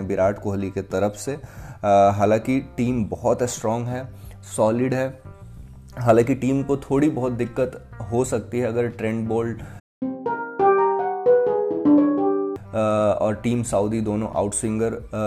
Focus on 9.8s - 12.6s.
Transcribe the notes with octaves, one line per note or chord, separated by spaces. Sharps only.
C4
A#4
G4
A#5
F#5
B4
G#4
E4
D4
C#5
G4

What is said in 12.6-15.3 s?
और टीम सऊदी दोनों आउट स्विंगर